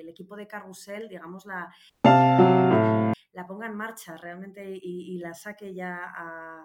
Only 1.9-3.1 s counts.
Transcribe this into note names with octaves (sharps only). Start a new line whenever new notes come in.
C3 F5 A5
F#3
A2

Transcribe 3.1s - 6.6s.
la ponga en marcha realmente y, la saque ya